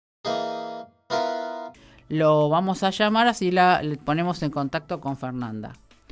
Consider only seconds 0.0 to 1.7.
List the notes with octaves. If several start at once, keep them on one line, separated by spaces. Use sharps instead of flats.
E3 A#3 D#4 G#4
B3 E4 F4 A#4 B4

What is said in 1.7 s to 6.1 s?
lo vamos a llamar así la le ponemos en contacto con Fernanda.